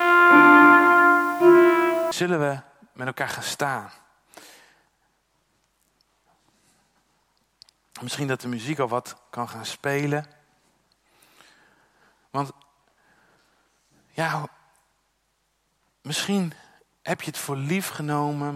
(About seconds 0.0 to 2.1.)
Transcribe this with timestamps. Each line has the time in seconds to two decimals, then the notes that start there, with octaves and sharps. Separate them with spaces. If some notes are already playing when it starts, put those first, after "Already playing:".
Already playing: F4
0.31 D4
1.41 E4 F4